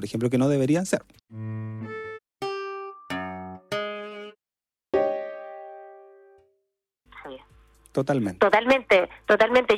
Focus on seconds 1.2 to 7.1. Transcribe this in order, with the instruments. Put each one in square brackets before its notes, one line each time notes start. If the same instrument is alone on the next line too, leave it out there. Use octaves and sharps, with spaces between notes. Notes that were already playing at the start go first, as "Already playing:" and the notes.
[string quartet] A2
A4
[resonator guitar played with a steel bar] G4
F#2
G#3
[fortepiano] G4 C#5 D#5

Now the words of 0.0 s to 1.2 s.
ejemplo, que no deberían ser.